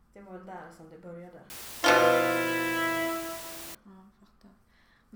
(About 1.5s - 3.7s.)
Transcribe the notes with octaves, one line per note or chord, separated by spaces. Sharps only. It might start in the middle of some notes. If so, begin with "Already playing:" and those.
B2 F3 E4 F4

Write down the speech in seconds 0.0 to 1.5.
det var väl där som det började.